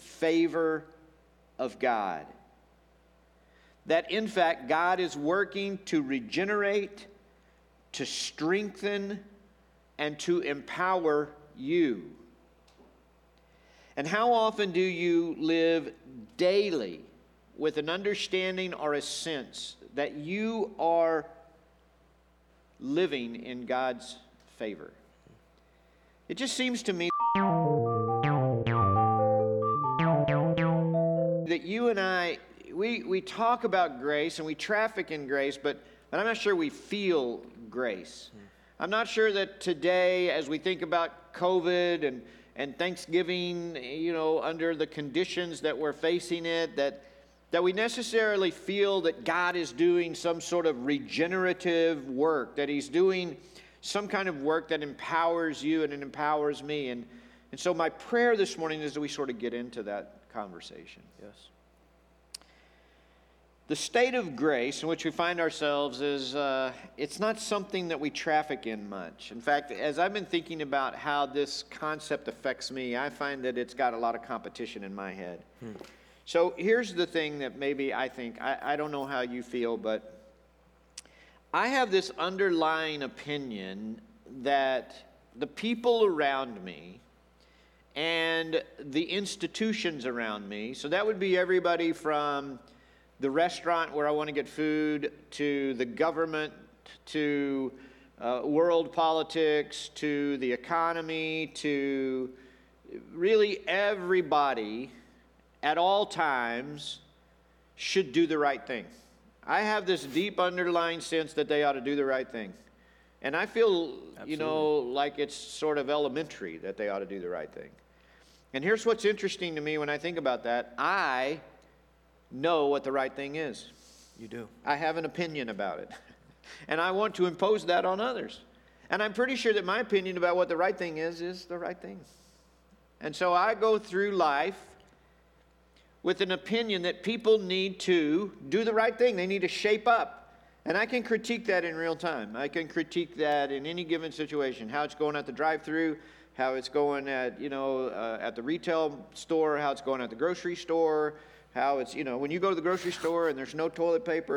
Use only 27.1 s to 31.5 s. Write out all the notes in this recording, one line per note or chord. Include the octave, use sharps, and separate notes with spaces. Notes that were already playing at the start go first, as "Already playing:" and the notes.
Already playing: D6
A#5
G3
F5
E3
D3 A#4
A#2
D6
A2
A#2 G5
D3
C5
C3
A#2 A4
A#2
D6
G2
A2 G5
C5
A4
D6
D3
C3 A5
E3
E5
D3
D3 C5
E3
C5
E3
A5
E5
C5